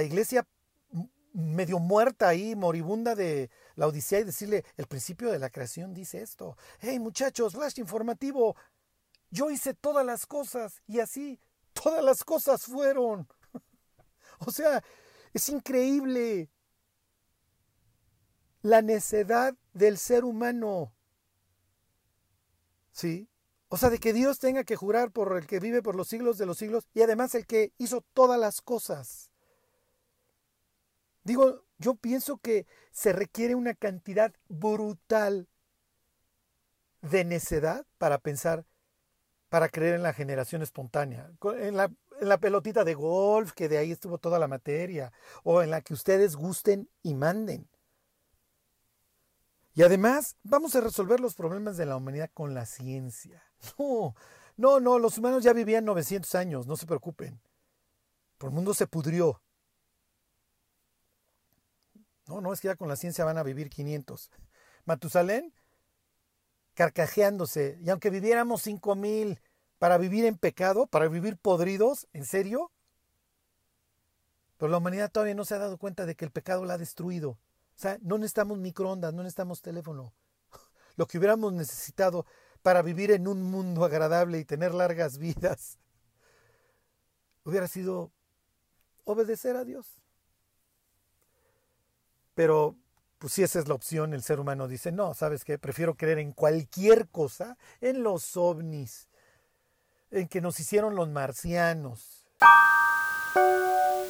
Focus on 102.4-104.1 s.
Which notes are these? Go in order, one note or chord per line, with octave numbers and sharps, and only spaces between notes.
G#5 A#5 D6 D#6 G6
F#4 D5 F#5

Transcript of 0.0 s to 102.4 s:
iglesia medio muerta ahí, moribunda de la Odisea y decirle, el principio de la creación dice esto. Hey muchachos, flash informativo. Yo hice todas las cosas y así todas las cosas fueron. o sea, es increíble la necedad del ser humano. ¿Sí? O sea, de que Dios tenga que jurar por el que vive por los siglos de los siglos y además el que hizo todas las cosas. Digo, yo pienso que se requiere una cantidad brutal de necedad para pensar, para creer en la generación espontánea, en la, en la pelotita de golf, que de ahí estuvo toda la materia, o en la que ustedes gusten y manden. Y además, vamos a resolver los problemas de la humanidad con la ciencia. No, no, no, los humanos ya vivían 900 años, no se preocupen. El mundo se pudrió. No, no, es que ya con la ciencia van a vivir 500. Matusalén, carcajeándose, y aunque viviéramos 5000 para vivir en pecado, para vivir podridos, ¿en serio? Pero la humanidad todavía no se ha dado cuenta de que el pecado la ha destruido. Sea, no necesitamos microondas, no necesitamos teléfono. Lo que hubiéramos necesitado para vivir en un mundo agradable y tener largas vidas hubiera sido obedecer a Dios. Pero, pues si esa es la opción, el ser humano dice, no, ¿sabes qué? Prefiero creer en cualquier cosa, en los ovnis, en que nos hicieron los marcianos,